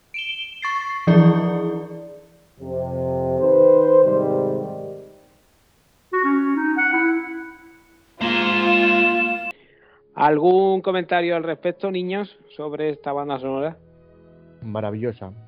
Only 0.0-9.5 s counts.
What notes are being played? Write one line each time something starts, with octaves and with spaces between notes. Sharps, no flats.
D7 E7 G7
C#6 A6 C7
E3 F3 E4 G#4 D5
F2 C3
D#3 B4 C5
G#2 C3 D#3 G3
F#4
C#4
D#4
F#5
E4
G#3 A#3 F4 A#5 E7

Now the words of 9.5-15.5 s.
¿Algún comentario al respecto, niños, sobre esta banda sonora? Maravillosa,